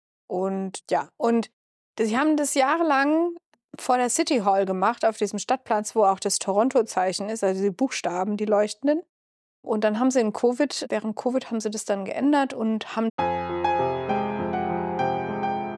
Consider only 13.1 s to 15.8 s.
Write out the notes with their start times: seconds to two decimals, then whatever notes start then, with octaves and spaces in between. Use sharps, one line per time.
13.18 F2 G#5
13.49 F3
13.64 G#5
13.79 C3
14.08 G#3 G5
14.38 F2
14.53 F#5
14.69 F3
14.99 C3 G5
15.28 G#3
15.43 G5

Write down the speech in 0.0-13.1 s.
Und ja, und sie haben das jahrelang vor der City Hall gemacht, auf diesem Stadtplatz, wo auch das Toronto-Zeichen ist, also die Buchstaben, die leuchtenden. Und dann haben sie in Covid, während Covid haben sie das dann geändert und haben